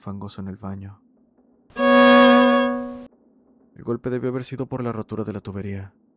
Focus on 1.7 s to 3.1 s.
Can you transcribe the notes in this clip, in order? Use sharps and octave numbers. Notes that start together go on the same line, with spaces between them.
B3 C#5